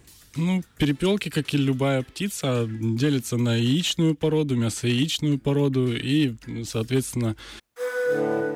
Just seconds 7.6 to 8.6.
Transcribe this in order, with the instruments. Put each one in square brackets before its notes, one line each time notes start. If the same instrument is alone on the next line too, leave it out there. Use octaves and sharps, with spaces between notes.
[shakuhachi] B4
[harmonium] A2 D3
[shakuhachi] B4